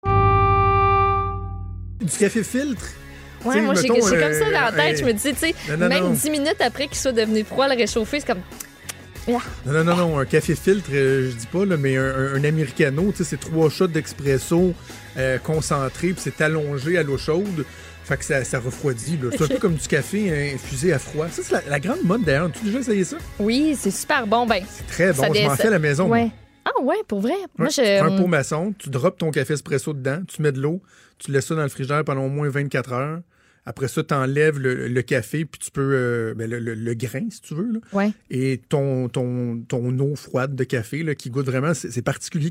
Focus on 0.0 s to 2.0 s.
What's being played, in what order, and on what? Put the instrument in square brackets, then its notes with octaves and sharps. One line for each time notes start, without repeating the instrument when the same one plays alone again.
[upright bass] G#1 F#2 [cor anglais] G4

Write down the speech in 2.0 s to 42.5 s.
du café filtre. Ouais, moi, j'ai comme ça dans la euh, tête. Je me euh, dis, tu sais, même non. 10 minutes après qu'il soit devenu froid, le réchauffer, c'est comme. Non, non, non, non, un café filtre, euh, je dis pas, là, mais un, un- un americano, tu sais, c'est trois shots d'expresso euh, concentré, puis c'est allongé à l'eau chaude. Fait que ça, ça refroidit. C'est un peu comme du café hein, infusé à froid. Ça, c'est la, la grande mode d'ailleurs. Tu as déjà essayé ça? Oui, c'est super bon. Ben, Très bon. Je m'en fais à la maison. moi. Ah, ouais, pour vrai. Moi, Ouais, je. tu prends un pot maçon, tu drops ton café espresso dedans, tu mets de l'eau, tu laisses ça dans le frigidaire pendant au moins 24 heures. Après ça, tu enlèves le, le café, puis tu peux. euh, ben, le, le- le grain, si tu veux. Là. Ouais. Et ton, ton, ton eau froide de café, là, qui goûte vraiment. C'est particulier